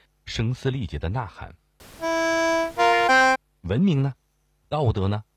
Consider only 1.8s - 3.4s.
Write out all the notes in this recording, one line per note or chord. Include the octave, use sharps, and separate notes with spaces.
E4
F4 A#4
C4 G5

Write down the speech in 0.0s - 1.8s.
声嘶力竭的呐喊